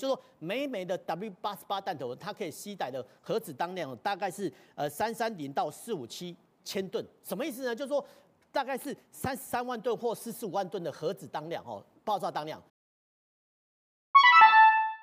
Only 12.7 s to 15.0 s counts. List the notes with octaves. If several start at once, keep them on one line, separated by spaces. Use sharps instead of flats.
C#6
B5
E6
A5